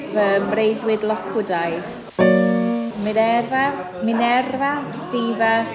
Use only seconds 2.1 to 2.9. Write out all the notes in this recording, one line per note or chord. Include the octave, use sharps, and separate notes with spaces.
F#3 A#3 C#5 D5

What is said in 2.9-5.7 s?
Minerva, Minerva, Diva,